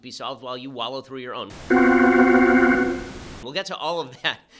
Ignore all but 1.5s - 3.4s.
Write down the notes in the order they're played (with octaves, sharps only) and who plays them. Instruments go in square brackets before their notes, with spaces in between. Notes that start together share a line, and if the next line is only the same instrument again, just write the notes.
[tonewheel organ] B3 C4 F4 F#4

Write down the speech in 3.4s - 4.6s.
We'll get to all of that